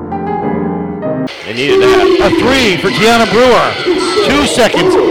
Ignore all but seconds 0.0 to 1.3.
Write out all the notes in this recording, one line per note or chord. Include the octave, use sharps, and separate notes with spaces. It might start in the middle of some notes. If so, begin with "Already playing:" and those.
Already playing: F1 D#2 D3 F3
G4
G#4
F1 D#2 D3 G3 G#4
C3 D#3 D#5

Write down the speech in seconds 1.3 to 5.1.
They needed that. A three for Tiana Brewer. Two seconds.